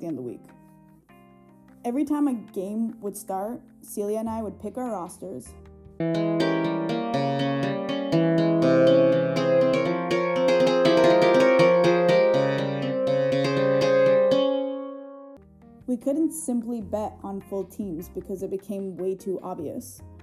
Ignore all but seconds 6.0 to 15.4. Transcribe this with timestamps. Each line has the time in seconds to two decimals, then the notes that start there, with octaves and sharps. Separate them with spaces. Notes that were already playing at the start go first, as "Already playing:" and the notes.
Already playing: E3
6.14 G#3
6.40 C#4 G4 A#4
6.64 G3
6.89 A#3
7.14 C#3
7.39 C#4
7.63 G3
7.89 C#4
8.12 E3
8.38 G#3
8.62 C3
8.87 C#4
9.12 E3
9.36 C4 G#4 C5
9.61 C4
9.73 A#4 C#5
9.85 F3
10.11 F3 A#4 C#5
10.36 C4
10.48 G#4 C5
10.60 C4
10.66 G#4 C5
10.85 F3 E4 G4
10.97 A#4
11.04 F4 G#4
11.10 G#3
11.22 G4 A#4
11.34 C4
11.40 A#4 C#5
11.59 F3 A#4 C#5
11.84 F3 G#4 C5
12.08 G#3 G4 A#4
12.34 C#3
12.58 G3
12.82 C4
13.07 C#3
13.32 C#3
13.44 G#4 C5
13.57 G3
13.81 C#3 G#4 C5
14.06 G3
14.31 C#4